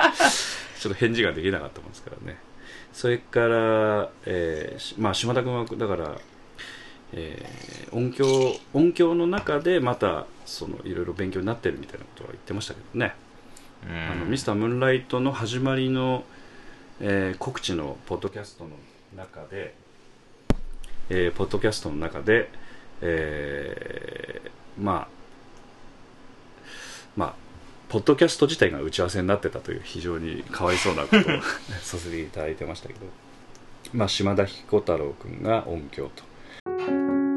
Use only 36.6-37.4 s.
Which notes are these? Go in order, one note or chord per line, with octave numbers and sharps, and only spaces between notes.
F#4
C#4
C#4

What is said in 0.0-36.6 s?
ちょっと返事ができなかったもんですからね。それから、えーしまあ、島田君はだから、えー音響音響の中でまたそのいろいろ勉強になってるみたいなことは言ってましたけどね、うんあのミスタームーンライトの始まりの、えー告知のポッドキャストの中で、えーポッドキャストの中で、えーまあまあポッドキャスト自体が打ち合わせになってたという非常にかわいそうなことをさせていただいてましたけど、まあ、島田彦太郎君が音響と